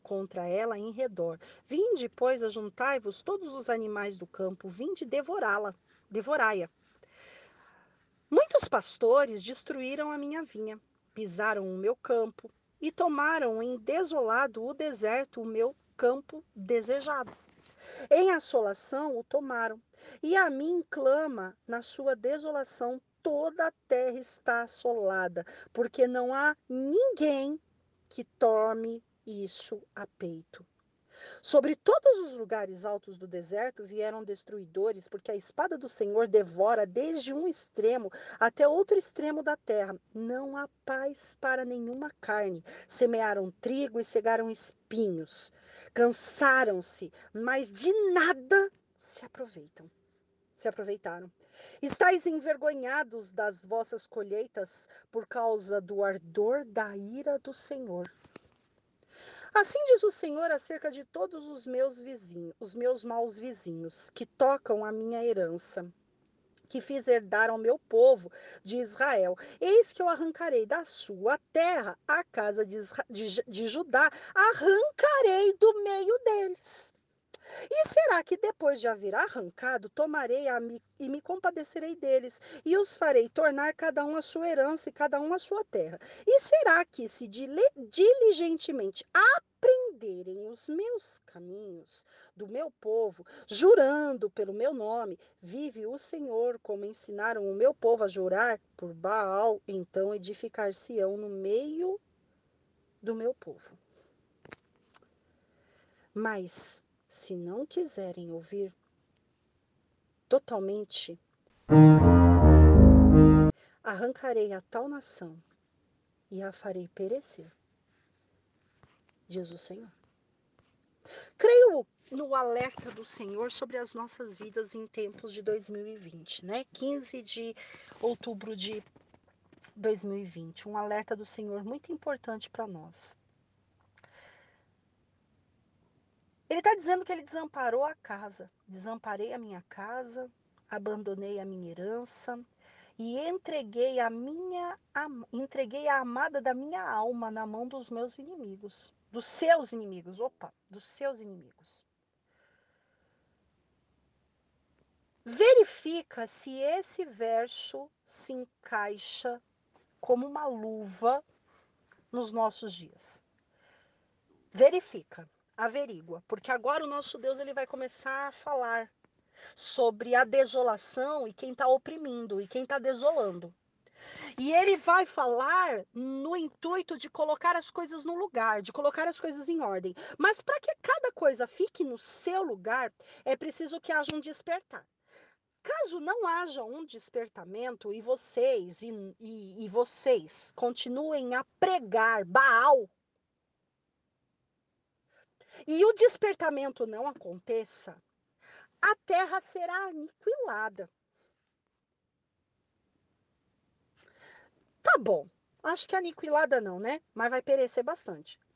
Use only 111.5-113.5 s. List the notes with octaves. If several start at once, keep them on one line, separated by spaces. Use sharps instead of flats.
D#3
F2
D#2
G#1
D#3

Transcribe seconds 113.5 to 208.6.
arrancarei a tal nação e a farei perecer, diz o Senhor. Creio no alerta do Senhor sobre as nossas vidas em tempos de 2020, né? 15 de outubro de 2020, um alerta do Senhor muito importante para nós. Ele está dizendo que ele desamparou a casa. Desamparei a minha casa, abandonei a minha herança e entreguei a minha entreguei a amada da minha alma na mão dos meus inimigos, dos seus inimigos, opa, dos seus inimigos. Verifica se esse verso se encaixa como uma luva nos nossos dias. Verifica averigua, porque agora o nosso Deus ele vai começar a falar sobre a desolação e quem está oprimindo e quem está desolando. E ele vai falar no intuito de colocar as coisas no lugar, de colocar as coisas em ordem. Mas para que cada coisa fique no seu lugar, é preciso que haja um despertar. Caso não haja um despertamento e vocês e, e, e vocês continuem a pregar Baal e o despertamento não aconteça, a terra será aniquilada. Tá bom. Acho que aniquilada não, né? Mas vai perecer bastante.